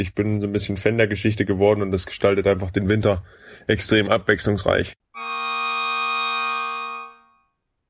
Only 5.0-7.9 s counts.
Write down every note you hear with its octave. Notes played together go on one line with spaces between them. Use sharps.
A#3 G5 C#6 D#6